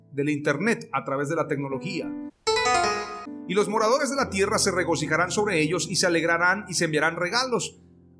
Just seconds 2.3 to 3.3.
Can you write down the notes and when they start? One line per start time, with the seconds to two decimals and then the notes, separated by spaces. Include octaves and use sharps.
2.47 A4
2.56 B4
2.65 B3
2.75 F4
2.84 G#3